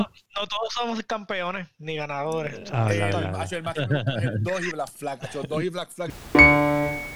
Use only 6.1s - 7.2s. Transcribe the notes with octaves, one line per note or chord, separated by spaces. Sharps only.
D3 C#7